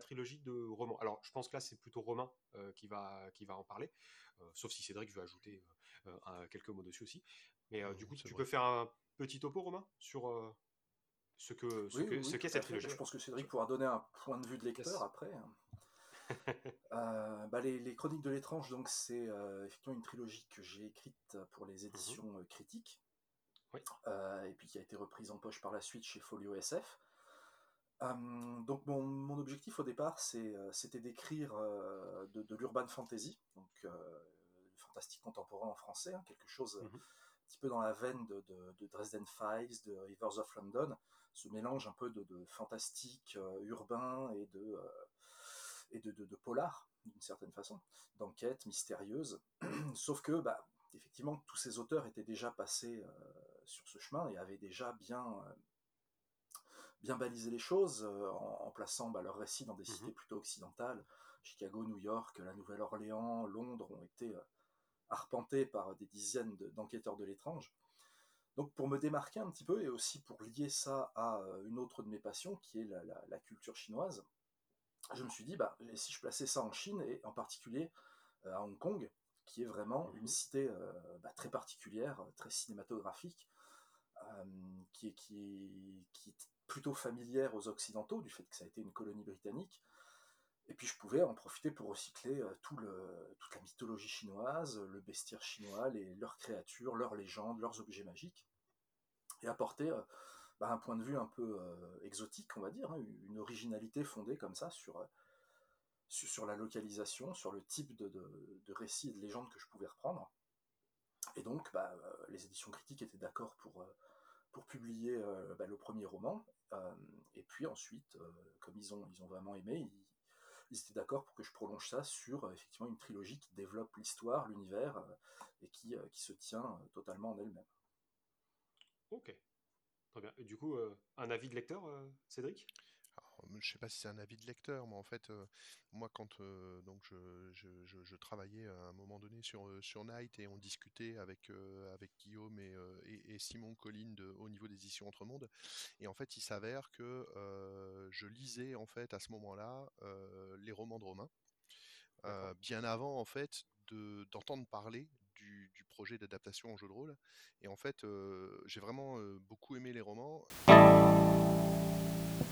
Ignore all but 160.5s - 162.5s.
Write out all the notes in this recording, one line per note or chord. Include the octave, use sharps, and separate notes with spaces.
A1 G3 A3 E4 D#5 A5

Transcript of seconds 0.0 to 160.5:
trilogie de romans? Alors, je pense que là, c'est plutôt Romain euh, qui, va, qui va en parler, sauf si Cédric veut ajouter un- quelques mots dessus aussi. Mais du coup, tu vrai. peux faire un petit topo, Romain, sur ce que ce Oui, que- oui, ce oui, qu'est tout cette trilogie? Je pense que Cédric pourra donner un point de vue de lecteur après. Euh, bah, les, les Chroniques de l'étrange, donc c'est euh, effectivement une trilogie que j'ai écrite pour les éditions euh, critiques, Oui. Et puis qui a été reprise en poche par la suite chez Folio SF. Donc mon, mon objectif au départ, c'était d'écrire de, de l'urban fantasy, donc fantastique contemporain en français, hein, quelque chose Mhm. un petit peu dans la veine de, de- de Dresden Files, de Rivers of London, ce mélange un peu de, de fantastique euh, urbain et de, euh, et de, de, de polar, d'une certaine façon, d'enquête mystérieuse. Sauf que, bah, effectivement, tous ces auteurs étaient déjà passés euh, sur ce chemin et avaient déjà bien, euh, bien balisé les choses euh, en, en plaçant bah, leurs récits dans des Mhm. cités plutôt occidentales. Chicago, New York, la Nouvelle-Orléans, Londres ont été euh, arpentés par des dizaines de- d'enquêteurs de l'étrange. Donc pour me démarquer un petit peu et aussi pour lier ça à une autre de mes passions qui est la, la- la culture chinoise, je me suis dit, bah, si je plaçais ça en Chine et en particulier euh, à Hong Kong, qui est vraiment Mhm. une cité euh, bah, très particulière, très cinématographique, euh, qui, est, qui, est, qui est plutôt familière aux Occidentaux, du fait que ça a été une colonie britannique. Et puis je pouvais en profiter pour recycler euh, tout le, toute la mythologie chinoise, le bestiaire chinois, les, leurs créatures, leurs légendes, leurs objets magiques, et apporter euh, bah, un point de vue un peu euh, exotique, on va dire, hein, une originalité fondée comme ça sur, euh, la localisation, sur le type de, de, récits et de légendes que je pouvais reprendre. Et donc, bah, euh, les éditions critiques étaient d'accord pour, publier bah, le premier roman. Et puis ensuite, comme ils ont, vraiment aimé, ils, étaient d'accord pour que je prolonge ça sur effectivement une trilogie qui développe l'histoire, l'univers, et qui, qui se tient totalement en elle-même. Ok. Très bien. Et du coup, euh, un avis de lecteur, euh, Cédric? Alors, je sais pas si c'est un avis de lecteur, mais en fait, euh, moi, quand euh, donc je, je- je- je travaillais à un moment donné sur, euh, sur Night et on discutait avec, euh, avec Guillaume et, euh, et- et Simon Colline de, au niveau des éditions Entremonde, et en fait, il s'avère que euh, je lisais en fait à ce moment-là euh, les romans de Romain, euh, bien avant en fait de- d'entendre parler du, projet d'adaptation en jeu de rôle. Et en fait, euh, j'ai vraiment euh, beaucoup aimé les romans.